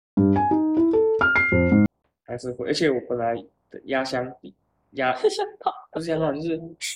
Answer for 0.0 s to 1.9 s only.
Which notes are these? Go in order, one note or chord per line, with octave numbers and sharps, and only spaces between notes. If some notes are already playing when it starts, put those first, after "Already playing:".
G2
G#5
D#4
E4
A4
F6
C7
F2
G#2